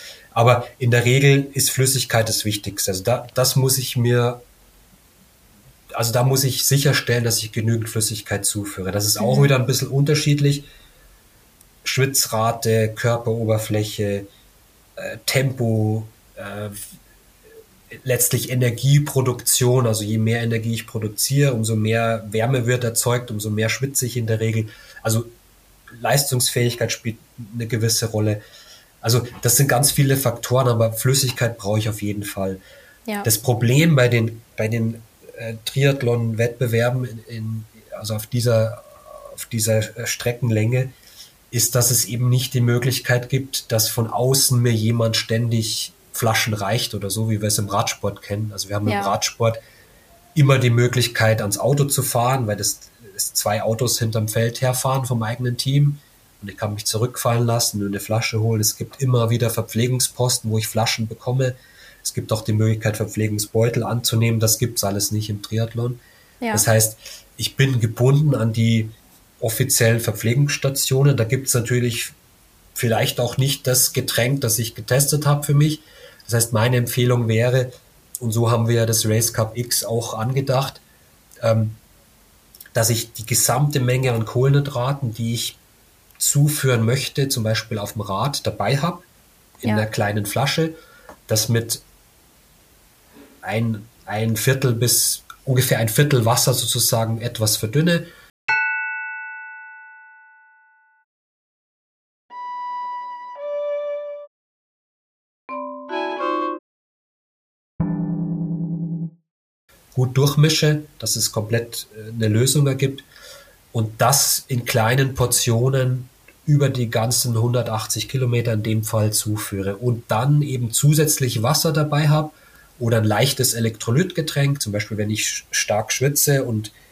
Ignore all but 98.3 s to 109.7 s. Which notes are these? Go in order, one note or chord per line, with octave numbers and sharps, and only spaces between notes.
A5 F#6 B6 C#7 E7
B5
D5
C4 D5 B5
E4 F#4 D5 G#5 A5
D#4 F4 C5 D5 C#6
E3 F3 G3 D4